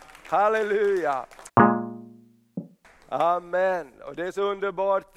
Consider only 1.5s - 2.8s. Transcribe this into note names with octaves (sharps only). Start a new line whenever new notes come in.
A#2 G#3